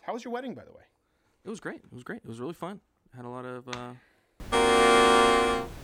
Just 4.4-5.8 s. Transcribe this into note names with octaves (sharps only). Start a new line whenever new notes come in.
A#3 C4 D4 F4 F#4 A#4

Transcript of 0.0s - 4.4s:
How was your wedding, by the way? It was great. It was great. It was really fun. Had a lot of uh,